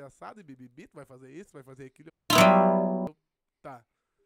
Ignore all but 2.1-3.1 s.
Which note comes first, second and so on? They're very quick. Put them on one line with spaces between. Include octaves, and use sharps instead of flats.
F4 E4 B3 F#3 G3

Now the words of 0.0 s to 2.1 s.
assado, e bibibi, tu vai fazer isso, vai fazer aquilo.